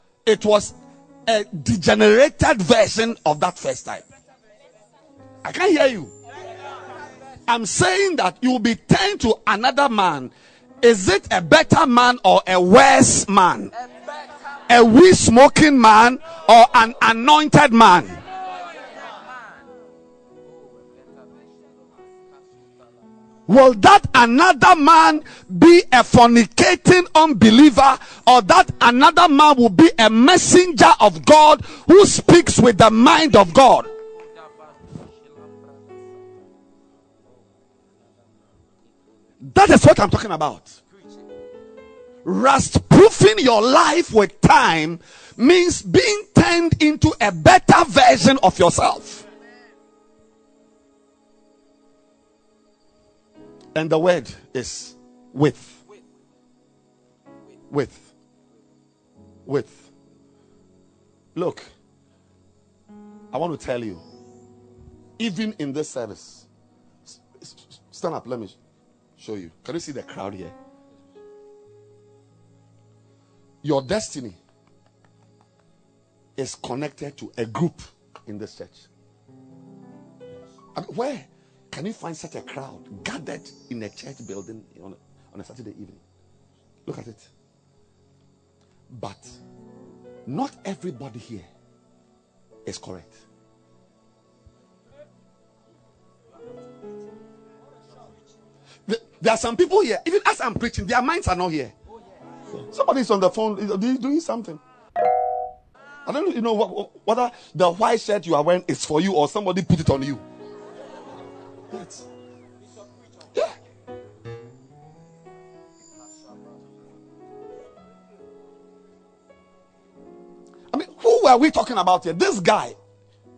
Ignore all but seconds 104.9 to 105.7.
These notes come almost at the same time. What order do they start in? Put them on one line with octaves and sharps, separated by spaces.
F5 D#5 B4 F#5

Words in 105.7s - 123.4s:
I don't you know whether the white shirt you are wearing is for you or somebody put it on you. Were we talking about here? This guy.